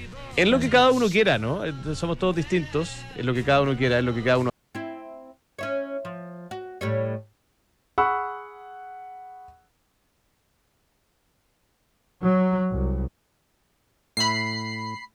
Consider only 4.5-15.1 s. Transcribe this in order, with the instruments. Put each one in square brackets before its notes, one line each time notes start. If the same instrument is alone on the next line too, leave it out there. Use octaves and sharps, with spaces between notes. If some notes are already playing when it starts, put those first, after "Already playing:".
[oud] C4 E4
C#4 E4 C#5
F3
F#4
A2 G3 C#5
[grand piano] G#4 F#5 B5 C#6 E6 F#6
[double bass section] F#3
C2
[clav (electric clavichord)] A2 E5 [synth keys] B5 C7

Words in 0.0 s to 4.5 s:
en lo que cada uno quiera, ¿no? Eh, Somos todos distintos, en lo que cada uno quiera, en lo que cada uno